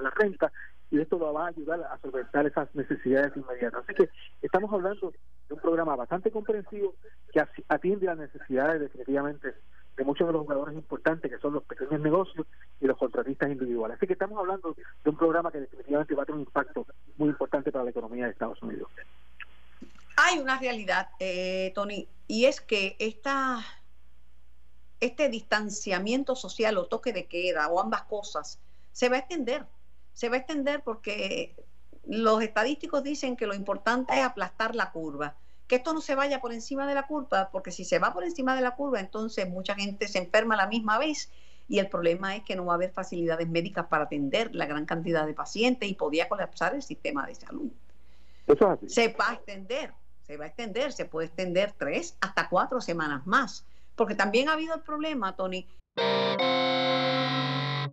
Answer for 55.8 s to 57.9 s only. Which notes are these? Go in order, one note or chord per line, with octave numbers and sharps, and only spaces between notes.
G3 A#4 C5 E5
C#3 F3 C4 F#5